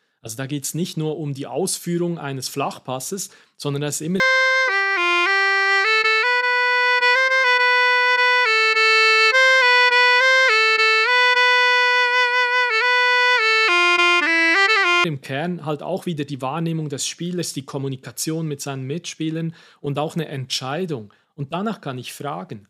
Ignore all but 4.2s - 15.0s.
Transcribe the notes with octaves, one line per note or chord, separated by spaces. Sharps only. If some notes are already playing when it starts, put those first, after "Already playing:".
Already playing: C5
G4
F4
G4
A4
A4
B4
B4
B4
C5
C5
B4
B4
B4
A4
A4
C5
B4
B4
C5
A4
A4
B4
B4
A4
B4
A4
F4
F4
D4
E4
G4
A4
G4
F4